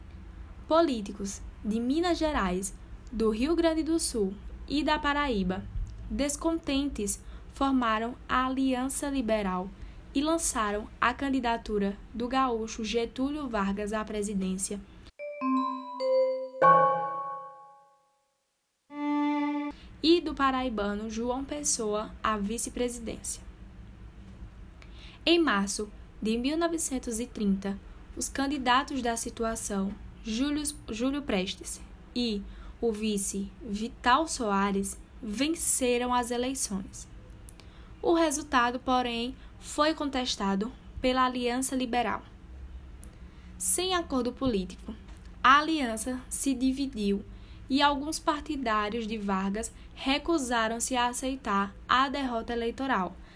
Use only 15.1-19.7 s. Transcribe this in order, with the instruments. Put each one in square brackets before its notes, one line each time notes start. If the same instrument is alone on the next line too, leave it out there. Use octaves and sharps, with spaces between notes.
[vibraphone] D5
C4
B5
C5
[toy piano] C5 C#5 G#5 C#6
[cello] D4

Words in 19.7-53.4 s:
e do paraibano João Pessoa à vice-presidência. Em março de 1930, os candidatos da situação, Júlio, Júlio Prestes e o vice Vital Soares, venceram as eleições. O resultado, porém, foi contestado pela Aliança Liberal. Sem acordo político, a aliança se dividiu e alguns partidários de Vargas recusaram-se a aceitar a derrota eleitoral,